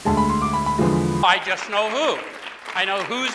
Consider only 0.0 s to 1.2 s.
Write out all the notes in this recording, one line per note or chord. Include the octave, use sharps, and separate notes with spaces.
D2 D3 G#3 A5
B5
C6
D6
B5
B5
E2 D3 F3 G#3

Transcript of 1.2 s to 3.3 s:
I just know who. I know whose